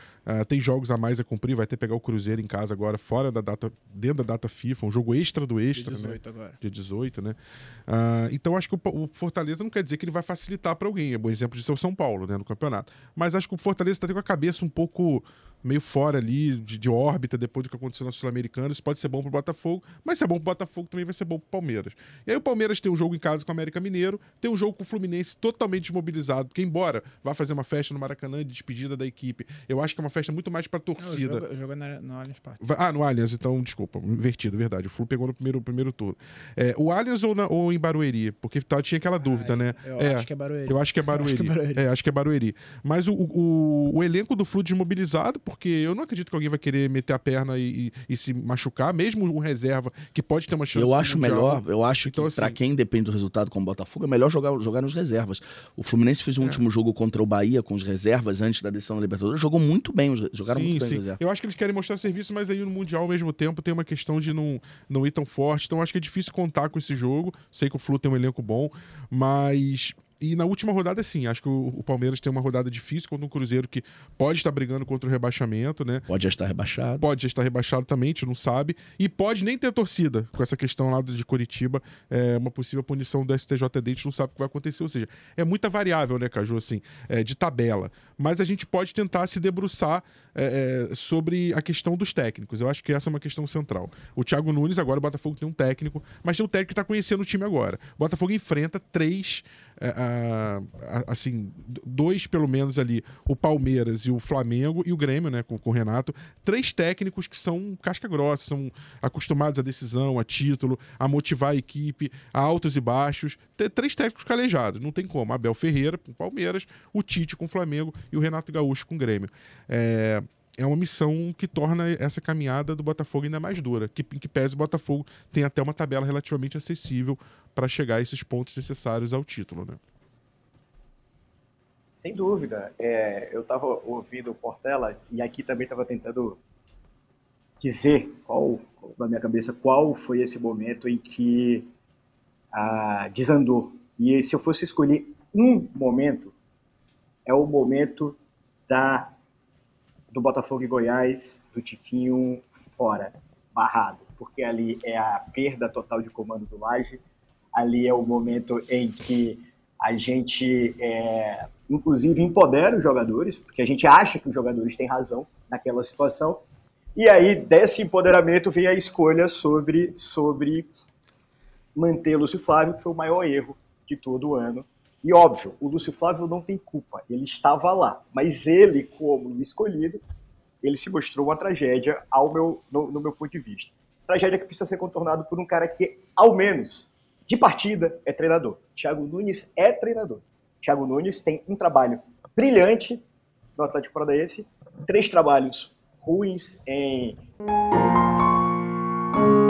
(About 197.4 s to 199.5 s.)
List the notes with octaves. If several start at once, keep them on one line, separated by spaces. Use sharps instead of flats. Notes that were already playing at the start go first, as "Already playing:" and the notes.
Already playing: G#3
G#5
A#2 F3 A#3 A#5
C6
C#6
C#3 G#3 C#6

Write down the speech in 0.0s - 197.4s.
Uh, tem jogos a mais a cumprir, vai ter que pegar o Cruzeiro em casa agora, fora da data, dentro da data FIFA, um jogo extra do extra, Dia 18 né? agora. Dia 18, né? Uh, então acho que o, o, Fortaleza não quer dizer que ele vai facilitar para alguém, é bom exemplo de ser o São Paulo, né, no campeonato. Mas acho que o Fortaleza está com a cabeça um pouco meio fora ali de, de órbita depois do que aconteceu na Sul-Americana. Isso pode ser bom pro Botafogo, mas se é bom pro Botafogo também vai ser bom pro Palmeiras. E aí o Palmeiras tem um jogo em casa com o América Mineiro, tem um jogo com o Fluminense totalmente desmobilizado, porque embora vá fazer uma festa no Maracanã de despedida da equipe, eu acho que é uma festa muito mais pra torcida. Não, o jogo, é no Allianz Parque. Ah, no Allianz, então, desculpa, invertido, verdade. O Flu pegou no primeiro, primeiro turno. É, o Allianz ou, na, ou em Barueri? Porque tá, tinha aquela dúvida, ah, né? Eu é, acho que é Barueri. Eu acho que é Barueri. Acho que é Barueri. É, acho que é Barueri. Mas o, o, o elenco do Flu desmobilizado, porque eu não acredito que alguém vai querer meter a perna e, e, e se machucar, mesmo um reserva que pode ter uma chance. Eu acho melhor, eu acho então, que assim, para quem depende do resultado como o Botafogo, é melhor jogar, jogar nos reservas. O Fluminense fez o é. último jogo contra o Bahia com os reservas antes da decisão da Libertadores, jogou muito bem, jogaram sim, muito sim. bem Eu acho que eles querem mostrar serviço, mas aí no Mundial ao mesmo tempo tem uma questão de não, não ir tão forte, então acho que é difícil contar com esse jogo. Sei que o Flu tem um elenco bom, mas e na última rodada, sim, acho que o, o, Palmeiras tem uma rodada difícil contra um Cruzeiro que pode estar brigando contra o rebaixamento, né? Pode já estar rebaixado. Pode já estar rebaixado também, a gente não sabe. E pode nem ter torcida com essa questão lá de Curitiba, é, uma possível punição do STJD, a gente não sabe o que vai acontecer. Ou seja, é muita variável, né, Caju, assim, é, de tabela. Mas a gente pode tentar se debruçar é, é, sobre a questão dos técnicos. Eu acho que essa é uma questão central. O Thiago Nunes, agora o Botafogo tem um técnico, mas tem um técnico que está conhecendo o time agora. O Botafogo enfrenta três é, assim, dois pelo menos ali, o Palmeiras e o Flamengo e o Grêmio, né, com, com o Renato, três técnicos que são casca grossa, são acostumados à decisão, a título, a motivar a equipe, a altos e baixos. Tem três técnicos calejados, não tem como. Abel Ferreira com o Palmeiras, o Tite com o Flamengo e o Renato Gaúcho com o Grêmio. É, é uma missão que torna essa caminhada do Botafogo ainda mais dura. Que, que pese o Botafogo tem até uma tabela relativamente acessível para chegar a esses pontos necessários ao título, né? Sem dúvida. É, eu estava ouvindo o Portela e aqui também estava tentando dizer qual, na minha cabeça, qual foi esse momento em que ah, desandou. E se eu fosse escolher um momento, é o momento da do Botafogo e Goiás, do Tiquinho fora, barrado, porque ali é a perda total de comando do Laje, ali é o momento em que a gente, é, inclusive, empodera os jogadores, porque a gente acha que os jogadores têm razão naquela situação, e aí desse empoderamento vem a escolha sobre, sobre manter Lúcio Flávio, que foi o maior erro de todo o ano, e óbvio, o Lúcio Flávio não tem culpa, ele estava lá, mas ele, como escolhido, ele se mostrou uma tragédia ao meu, no, no meu ponto de vista. Tragédia que precisa ser contornado por um cara que, ao menos, de partida, é treinador. Thiago Nunes é treinador. Thiago Nunes tem um trabalho brilhante no Atlético Paranaense, três trabalhos ruins em,